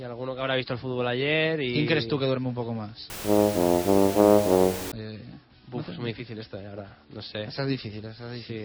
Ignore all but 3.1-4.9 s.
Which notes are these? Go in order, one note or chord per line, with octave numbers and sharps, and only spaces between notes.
G#2
F2
G2
G#2
F#2